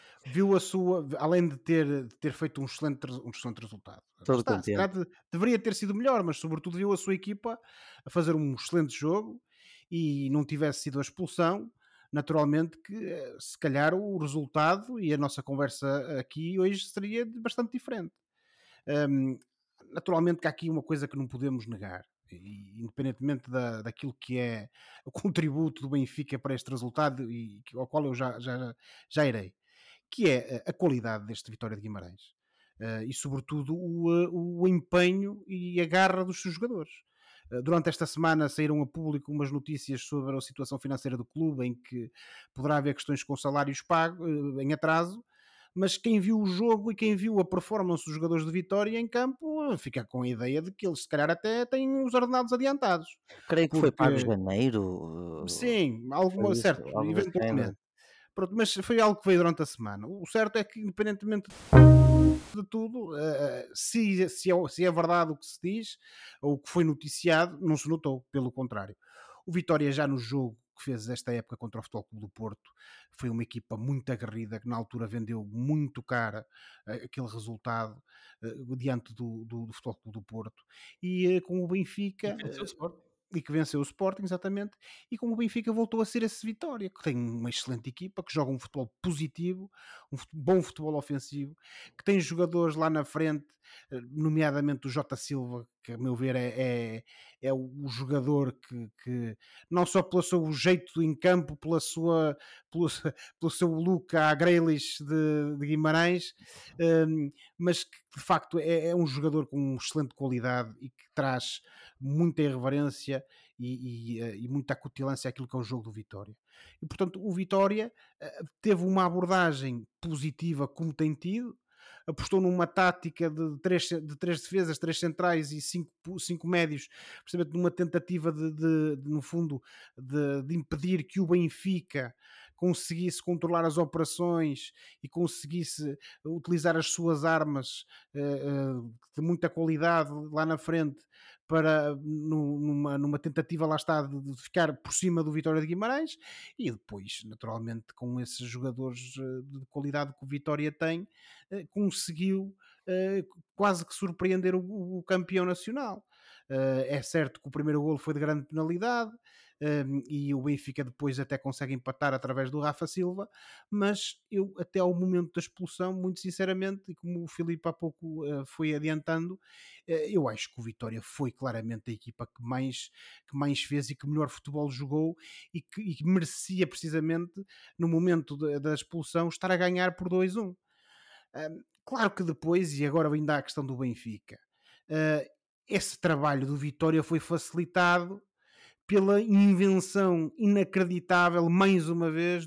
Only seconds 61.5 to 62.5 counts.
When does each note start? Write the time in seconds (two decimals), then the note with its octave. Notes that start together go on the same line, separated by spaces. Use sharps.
61.73 D2 C3 D#4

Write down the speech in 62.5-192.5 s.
de tudo, se, se, é, se é verdade o que se diz, ou o que foi noticiado, não se notou, pelo contrário. O Vitória já no jogo que fez esta época contra o Futebol Clube do Porto. Foi uma equipa muito aguerrida que na altura vendeu muito cara uh, aquele resultado uh, diante do, do, do, Futebol Clube do Porto. E uh, com o Benfica e que venceu o Sporting, exatamente, e como o Benfica voltou a ser esse Vitória, que tem uma excelente equipa, que joga um futebol positivo, um bom futebol ofensivo, que tem jogadores lá na frente, eh, nomeadamente o Jota Silva, que a meu ver é, é, é o jogador que, que, não só pelo seu jeito em campo, pela sua, pelo, pelo seu look à Grealish de, de Guimarães, um, mas que de facto é, é, um jogador com excelente qualidade e que traz muita irreverência e, e, eh, e, muita acutilância àquilo que é o jogo do Vitória. E portanto o Vitória eh, teve uma abordagem positiva como tem tido, apostou numa tática de três, de três defesas, três centrais e cinco, cinco médios, precisamente numa tentativa de, de, de no fundo, de, de, impedir que o Benfica conseguisse controlar as operações e conseguisse utilizar as suas armas uh, de muita qualidade lá na frente para numa, numa tentativa lá está de, de, ficar por cima do Vitória de Guimarães e depois naturalmente com esses jogadores eh, de qualidade que o Vitória tem conseguiu uh, quase que surpreender o, o campeão nacional. Uh, é certo que o primeiro golo foi de grande penalidade, um, e o Benfica depois até consegue empatar através do Rafa Silva, mas eu até ao momento da expulsão, muito sinceramente, e como o Filipe há pouco uh, foi adiantando, uh, eu acho que o Vitória foi claramente a equipa que mais, que mais fez e que melhor futebol jogou e que, e que merecia precisamente no momento de, da expulsão estar a ganhar por 2-1. Um, claro que depois, e agora ainda há a questão do Benfica, uh, esse trabalho do Vitória foi facilitado pela invenção inacreditável, mais uma vez,